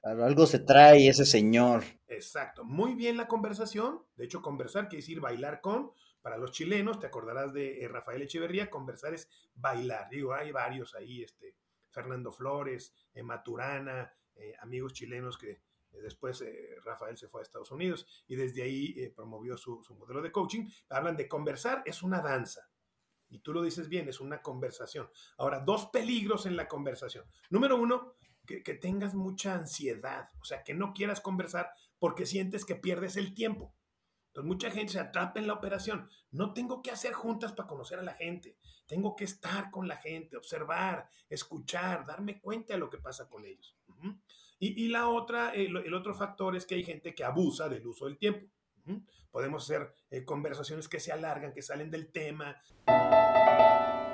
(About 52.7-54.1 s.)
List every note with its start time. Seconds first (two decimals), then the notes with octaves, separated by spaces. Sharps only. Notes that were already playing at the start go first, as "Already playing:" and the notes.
52.88 B2 B3 D4 E5 A5
53.12 E5 A5
53.35 E5 A5
53.47 D5 F#5
53.59 E5 A5